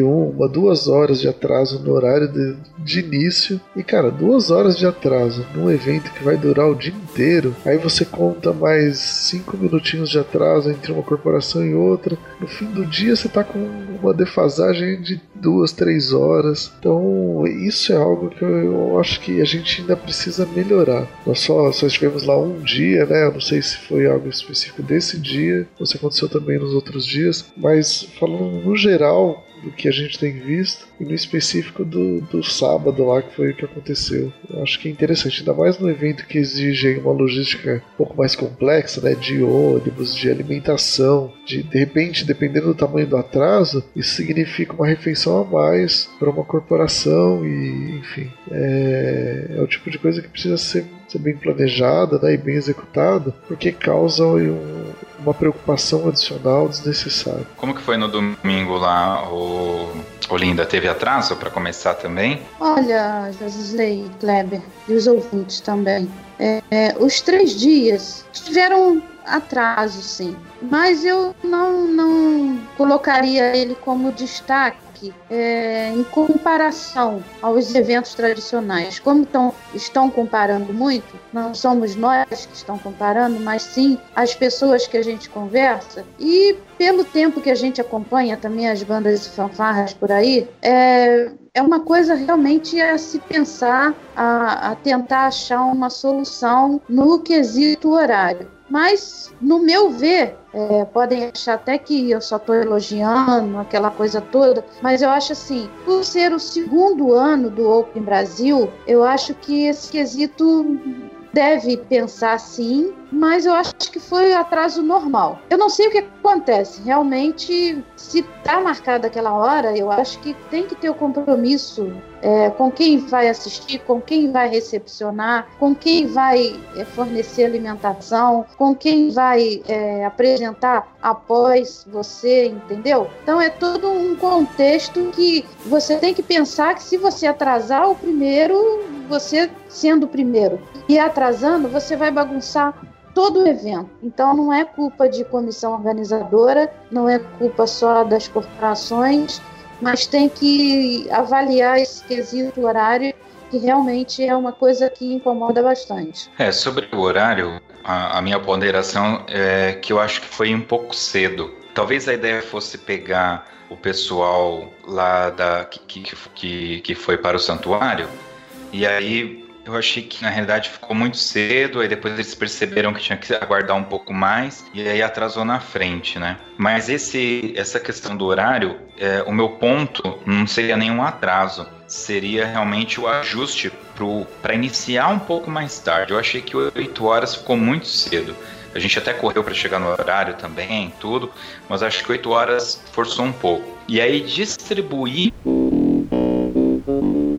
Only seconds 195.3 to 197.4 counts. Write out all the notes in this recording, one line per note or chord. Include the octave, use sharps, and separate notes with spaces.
C2
E1
B1
C2
C#3
G1
D2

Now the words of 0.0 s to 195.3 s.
uma, duas horas de atraso no horário de, de início. E cara, duas horas de atraso num evento que vai durar o dia inteiro, aí você conta mais cinco minutinhos de atraso entre uma corporação e outra. No fim do dia você tá com uma defasagem de duas, três horas. Então isso é algo que eu acho que a gente ainda precisa melhorar. Nós só, só estivemos lá um dia, né? Eu não sei se foi algo específico desse dia, ou se aconteceu também nos outros dias, mas falando no geral do que a gente tem visto, e no específico do, do sábado lá, que foi o que aconteceu. Eu acho que é interessante, ainda mais no evento que exige uma logística um pouco mais complexa, né? De ônibus, de alimentação, de de repente, dependendo do tamanho do atraso, isso significa uma refeição a mais para uma corporação e, enfim, é, é o tipo de coisa que precisa ser, ser bem planejada né, e bem executada, porque causa um, uma preocupação adicional desnecessária. Como que foi no domingo lá, o Olinda? Teve atraso para começar também? Olha, Josley, Kleber e os ouvintes também. É, é, os três dias tiveram atraso, sim, mas eu não, não colocaria ele como destaque é, em comparação aos eventos tradicionais. Como tão, estão comparando muito, não somos nós que estão comparando, mas sim as pessoas que a gente conversa. E pelo tempo que a gente acompanha também as bandas e fanfarras por aí, é, é uma coisa realmente a se pensar, a, a tentar achar uma solução no quesito horário. Mas, no meu ver, é, podem achar até que eu só estou elogiando aquela coisa toda, mas eu acho assim, por ser o segundo ano do Open Brasil, eu acho que esse quesito deve pensar sim, mas eu acho que foi atraso normal. Eu não sei o que acontece. Realmente, se está marcada aquela hora, eu acho que tem que ter o compromisso é, com quem vai assistir, com quem vai recepcionar, com quem vai é, fornecer alimentação, com quem vai é, apresentar após você, entendeu? Então é todo um contexto que você tem que pensar que se você atrasar o primeiro, você sendo o primeiro e atrasando, você vai bagunçar todo o evento. Então não é culpa de comissão organizadora, não é culpa só das corporações, mas tem que avaliar esse quesito horário que realmente é uma coisa que incomoda bastante. É, sobre o horário, a, a minha ponderação é que eu acho que foi um pouco cedo. Talvez a ideia fosse pegar o pessoal lá da que, que, que foi para o santuário e aí eu achei que na realidade ficou muito cedo, aí depois eles perceberam que tinha que aguardar um pouco mais e aí atrasou na frente, né? Mas esse, essa questão do horário, é, o meu ponto não seria nenhum atraso, seria realmente o ajuste para iniciar um pouco mais tarde. Eu achei que 8 horas ficou muito cedo. A gente até correu para chegar no horário também, tudo, mas acho que 8 horas forçou um pouco. E aí distribuir